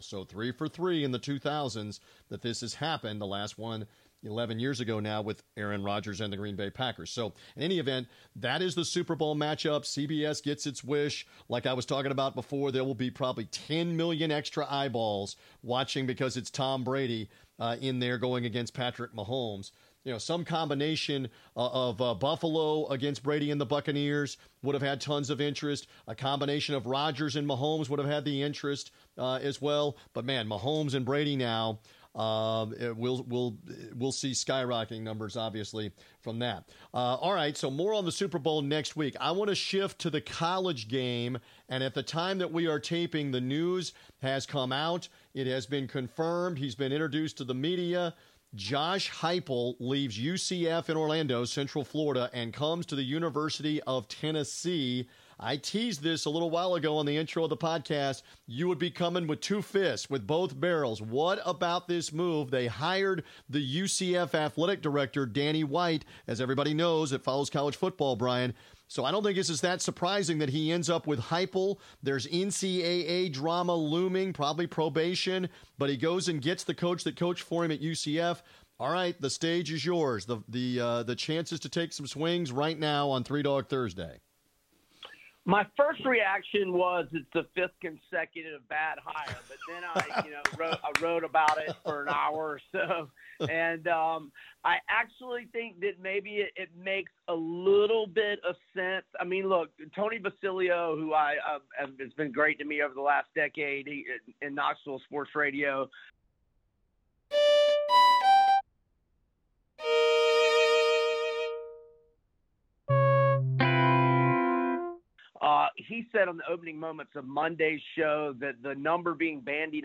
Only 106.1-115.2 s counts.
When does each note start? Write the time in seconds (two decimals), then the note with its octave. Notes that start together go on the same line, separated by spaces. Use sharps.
107.32 D5
107.90 B5
108.23 G5
109.82 A#4 D#5
112.89 C3 C#5
113.60 C4 E4 F4 B4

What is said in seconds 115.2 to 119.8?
uh, he said on the opening moments of Monday's show that the number being bandied